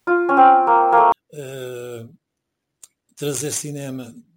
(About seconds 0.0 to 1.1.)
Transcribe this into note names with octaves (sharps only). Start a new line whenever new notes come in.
F4
C#4
C4
A#3
A3 A#3